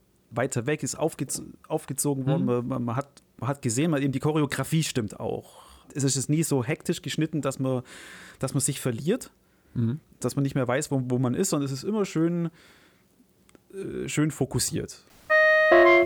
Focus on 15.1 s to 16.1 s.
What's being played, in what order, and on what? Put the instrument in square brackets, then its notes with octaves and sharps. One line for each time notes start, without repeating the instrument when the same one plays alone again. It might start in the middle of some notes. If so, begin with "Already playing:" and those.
[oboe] D#5
[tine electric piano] F4 C#5 E5
[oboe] C6